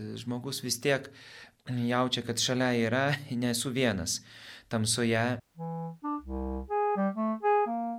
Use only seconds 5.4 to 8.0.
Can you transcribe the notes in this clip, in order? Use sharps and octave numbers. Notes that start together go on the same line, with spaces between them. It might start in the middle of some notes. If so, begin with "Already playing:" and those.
E3
D4
C2
G#4
G3
A3
G#4
A#3